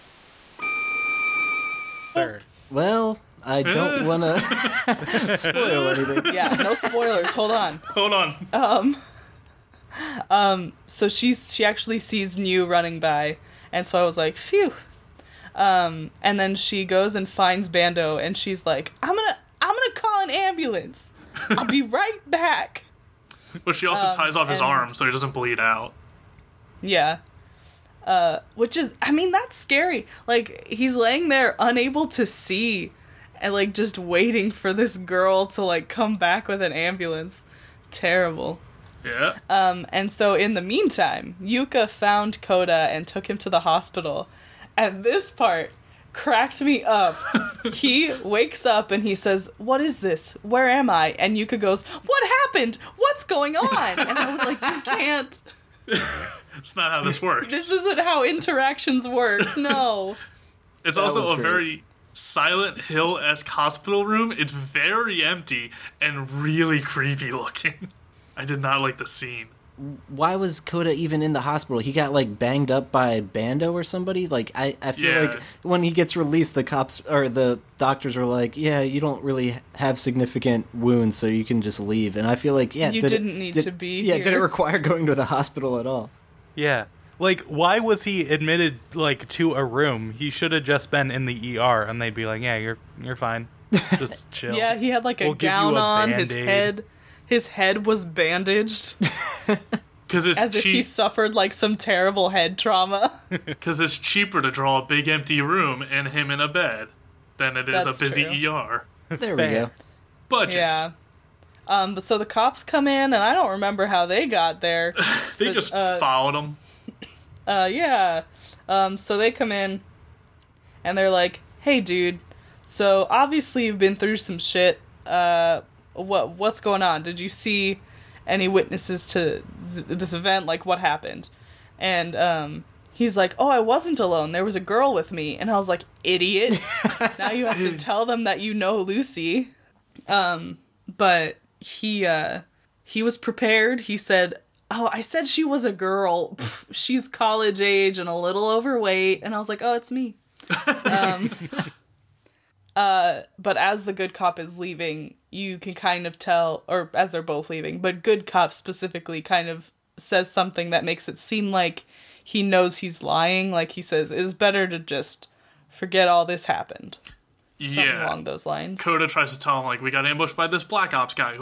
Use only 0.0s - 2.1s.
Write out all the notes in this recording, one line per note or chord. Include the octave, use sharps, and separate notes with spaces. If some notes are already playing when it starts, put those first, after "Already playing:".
D#6 D7